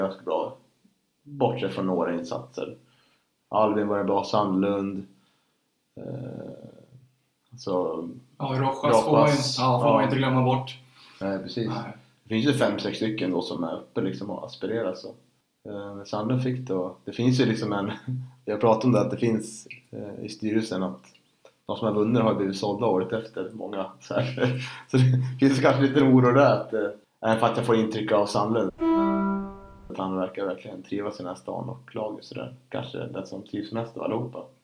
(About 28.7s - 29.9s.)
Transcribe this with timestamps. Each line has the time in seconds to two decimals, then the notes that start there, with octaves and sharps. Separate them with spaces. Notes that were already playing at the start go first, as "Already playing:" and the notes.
28.79 E4
28.93 G3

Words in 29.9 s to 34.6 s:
att han verkar verkligen trivas i den här stan och laget sådär. Kanske den som trivs mest av allihopa.